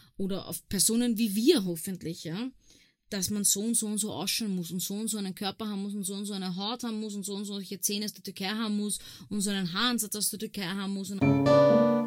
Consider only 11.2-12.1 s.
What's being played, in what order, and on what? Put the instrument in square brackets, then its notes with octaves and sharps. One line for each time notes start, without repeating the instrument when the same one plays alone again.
[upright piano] C#3 D7 [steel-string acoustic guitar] A4
[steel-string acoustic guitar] B3 D4 D5
[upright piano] A#3